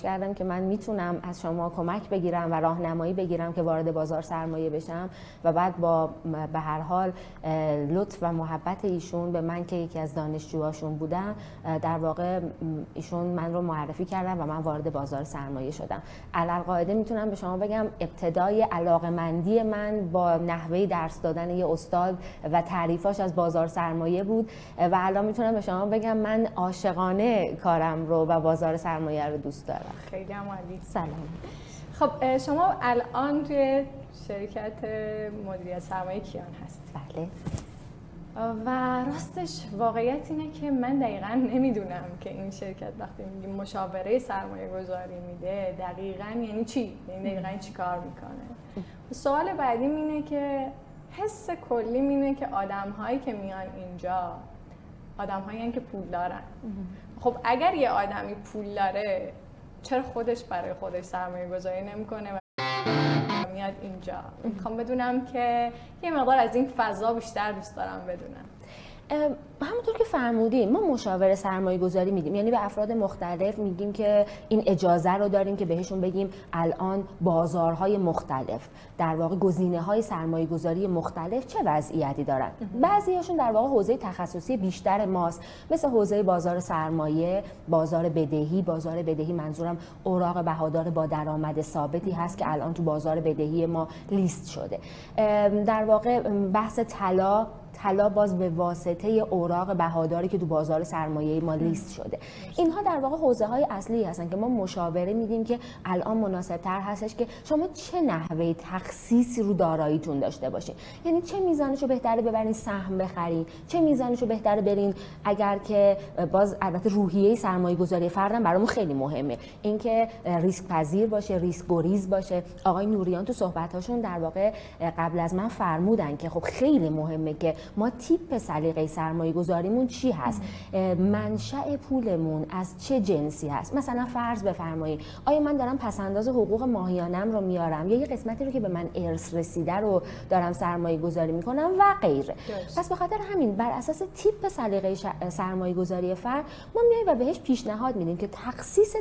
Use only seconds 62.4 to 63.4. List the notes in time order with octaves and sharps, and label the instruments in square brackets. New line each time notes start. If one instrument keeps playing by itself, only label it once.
[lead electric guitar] G4 C5
[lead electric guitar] A#2 C4 [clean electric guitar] D3 E4 A4
[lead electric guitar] G#3 F4 [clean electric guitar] B5